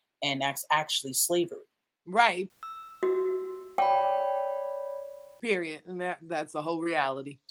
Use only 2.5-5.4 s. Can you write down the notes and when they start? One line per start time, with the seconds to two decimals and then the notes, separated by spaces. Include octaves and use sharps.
2.63 E6
3.03 F#4
3.78 C#5 D5 G5 B5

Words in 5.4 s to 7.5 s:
Period. And that, that's the whole reality.